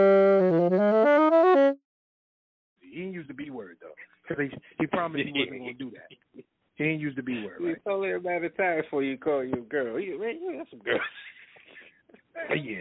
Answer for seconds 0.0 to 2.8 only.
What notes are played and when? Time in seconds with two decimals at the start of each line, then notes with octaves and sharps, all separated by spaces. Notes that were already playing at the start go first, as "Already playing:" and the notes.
Already playing: G3
0.40 F#3
0.51 E3
0.59 F3
0.69 F#3
0.79 G#3
0.92 A3
1.04 D4
1.18 D#4
1.30 E4
1.43 F#4
1.55 C#4